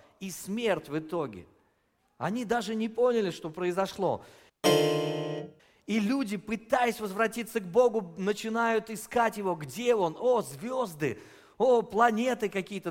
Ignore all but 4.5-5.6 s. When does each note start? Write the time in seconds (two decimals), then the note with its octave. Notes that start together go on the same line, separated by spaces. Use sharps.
4.64 D3 D#3 F4 C5 F5